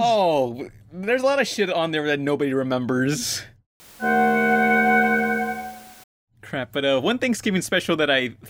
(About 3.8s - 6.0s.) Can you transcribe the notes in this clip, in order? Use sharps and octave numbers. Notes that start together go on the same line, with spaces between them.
D#2 A3 C5 F#5